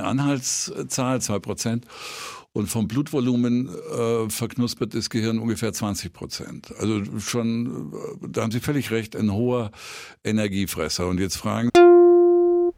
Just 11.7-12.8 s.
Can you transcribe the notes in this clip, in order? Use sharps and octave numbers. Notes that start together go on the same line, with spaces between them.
F4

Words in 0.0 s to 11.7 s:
Anhaltszahl, zwei Prozent. Und vom Blutvolumen äh, verknuspert das Gehirn ungefähr 20 Prozent. Also schon, äh, da haben Sie völlig recht, ein hoher Energiefresser. Und jetzt fragen